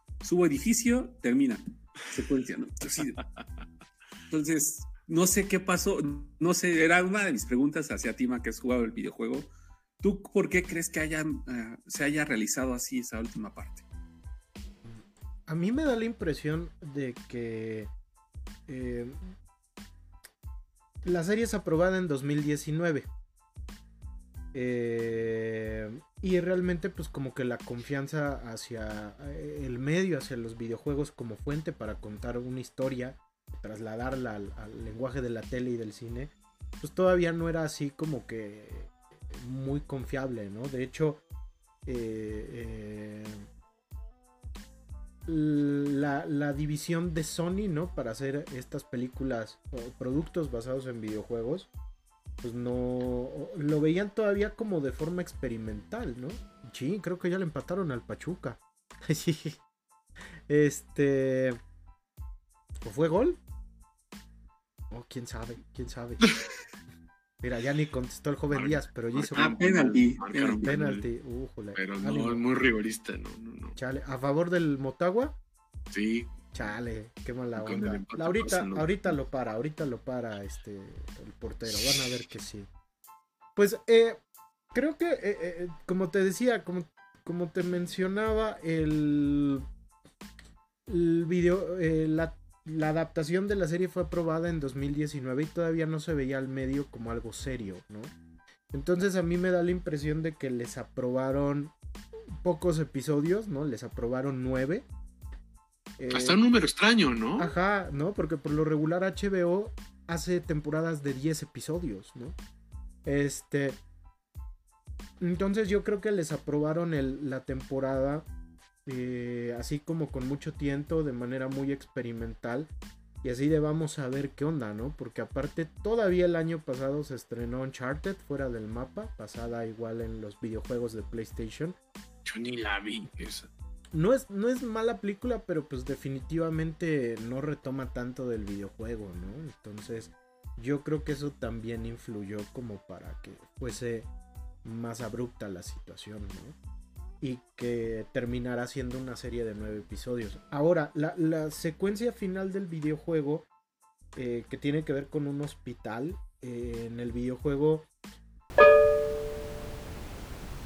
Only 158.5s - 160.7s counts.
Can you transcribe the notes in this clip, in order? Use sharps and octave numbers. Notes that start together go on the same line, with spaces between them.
A4 D5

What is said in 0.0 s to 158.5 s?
subo edificio, termina. Secuencia, ¿no? Entonces, no sé qué pasó, no sé, era una de mis preguntas hacia Tima que has jugado el videojuego. ¿Tú por qué crees que hayan, eh, se haya realizado así esa última parte? A mí me da la impresión de que eh, la serie es aprobada en 2019. Eh, y realmente pues como que la confianza hacia el medio, hacia los videojuegos como fuente para contar una historia, trasladarla al, lenguaje de la tele y del cine, pues todavía no era así como que muy confiable, ¿no? De hecho, eh, la, la, división de Sony, ¿no? Para hacer estas películas o productos basados en videojuegos, pues no lo veían todavía como de forma experimental, ¿no? Sí, creo que ya le empataron al Pachuca. sí. Este ¿O fue gol? Oh, quién sabe, quién sabe. Mira, ya ni contestó el joven Díaz, pero ya hizo ah, penalti. Penalti. pero no, es muy rigorista, no, no, no. Chale, ¿a favor del Motagua? Sí. Chale, qué mala onda. ahorita, ahorita lo para, ahorita lo para este el portero. Van a ver que sí. Pues eh, creo que, eh, eh, como te decía, como, como te mencionaba, el, el video, la, la, adaptación de la serie fue aprobada en 2019 y todavía no se veía al medio como algo serio, ¿no? Entonces a mí me da la impresión de que les aprobaron pocos episodios, ¿no? Les aprobaron nueve hasta un número extraño, ¿no? Ajá, ¿no? Porque por lo regular HBO hace temporadas de 10 episodios, ¿no? Este. Entonces yo creo que les aprobaron la temporada eh, así como con mucho tiento, de manera muy experimental. Y así de vamos a ver qué onda, ¿no? Porque aparte todavía el año pasado se estrenó Uncharted fuera del mapa, pasada igual en los videojuegos de PlayStation. Yo ni la vi esa no es, no es mala película, pero pues definitivamente no retoma tanto del videojuego, ¿no? Entonces yo creo que eso también influyó como para que fuese más abrupta la situación, ¿no? Y que terminara siendo una serie de nueve episodios. Ahora, la, secuencia final del videojuego, eh, que tiene que ver con un hospital, eh, en el videojuego